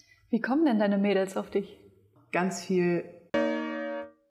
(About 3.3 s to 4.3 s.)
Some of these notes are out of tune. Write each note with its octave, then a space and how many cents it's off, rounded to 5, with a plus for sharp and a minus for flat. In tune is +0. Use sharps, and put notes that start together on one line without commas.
A#3 +0 D#4 +0 C#5 +35